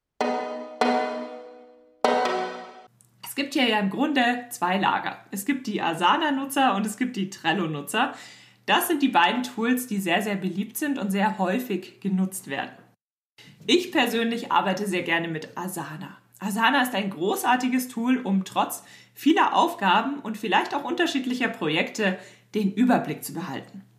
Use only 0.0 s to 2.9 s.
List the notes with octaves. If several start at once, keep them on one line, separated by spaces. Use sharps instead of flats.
B3 D#4
B3 D#4
B3 D#4
F#3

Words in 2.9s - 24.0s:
Es gibt hier ja im Grunde zwei Lager. Es gibt die Asana-Nutzer und es gibt die Trello-Nutzer. Das sind die beiden Tools, die sehr, sehr beliebt sind und sehr häufig genutzt werden. Ich persönlich arbeite sehr gerne mit Asana. Asana ist ein großartiges Tool, um trotz vieler Aufgaben und vielleicht auch unterschiedlicher Projekte den Überblick zu behalten.